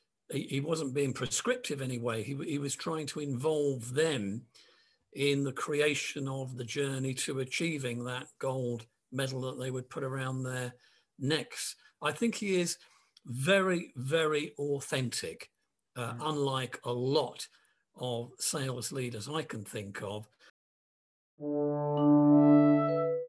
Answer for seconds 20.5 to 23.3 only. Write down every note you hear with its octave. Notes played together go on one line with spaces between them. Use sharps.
D3
D4
E5
B4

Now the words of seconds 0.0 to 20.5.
he, he wasn't being prescriptive anyway. He, he was trying to involve them in the creation of the journey to achieving that gold medal that they would put around their necks. I think he is very, very authentic, uh, mm. unlike a lot of sales leaders I can think of